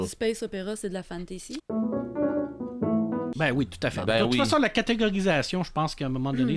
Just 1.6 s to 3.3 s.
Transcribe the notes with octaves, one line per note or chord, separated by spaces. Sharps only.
A3
B3
C#2 B2 C#4
D4
C#4
D4
C#4
B3
G#2 E3 A3
B3